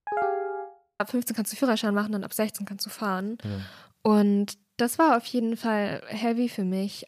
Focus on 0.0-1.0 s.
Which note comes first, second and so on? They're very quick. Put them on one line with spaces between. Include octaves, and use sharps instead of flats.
G#5 G#4 F5 G4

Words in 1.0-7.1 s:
Ab 15 kannst du Führerschein machen, dann ab 16 kannst du fahren. Und das war auf jeden Fall heavy für mich.